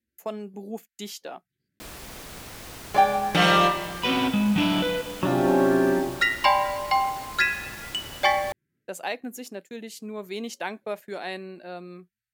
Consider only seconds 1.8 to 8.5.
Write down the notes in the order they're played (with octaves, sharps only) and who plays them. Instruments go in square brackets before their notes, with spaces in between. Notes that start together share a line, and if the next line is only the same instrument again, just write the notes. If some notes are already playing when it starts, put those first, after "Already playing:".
[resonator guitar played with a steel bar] G#3 D5 G5
[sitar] D#3 F3 G3
[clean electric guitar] C4 C#4 F#4 B4 B5
G#3
F#3 D4 E4
B4
[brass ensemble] C3 C#4 G4 [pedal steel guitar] F#3 D4 F4
[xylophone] F6 A#6 B6 F7
D5 G5 G#5 B5 C6
G5 C6
F6 G#6 A6 B6 D#7 E7
F#7
D5 G5 G#5 C#6 A6 B6